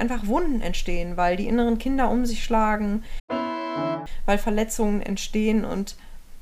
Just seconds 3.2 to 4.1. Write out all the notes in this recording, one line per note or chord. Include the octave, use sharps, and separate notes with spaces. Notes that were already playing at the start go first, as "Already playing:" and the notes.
B3 C#4 E4 E5 C6 F7
D3 E3 C#4